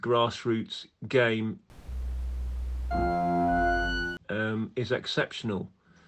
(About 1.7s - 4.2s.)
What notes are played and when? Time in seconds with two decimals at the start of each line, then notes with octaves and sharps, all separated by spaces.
1.88 B1
2.91 F2 F5
3.50 G1 F#6